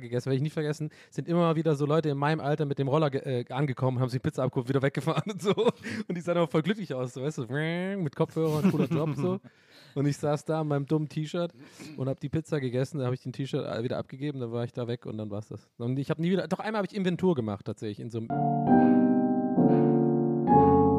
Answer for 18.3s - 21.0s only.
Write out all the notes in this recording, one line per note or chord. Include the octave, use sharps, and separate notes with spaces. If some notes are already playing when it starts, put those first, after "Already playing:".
Already playing: D3 F#3 A#3 F5
B2 G3 C4 D#4 G5
D3 F3 A#3 C#4
F2 C#3 F#3 A3 G#5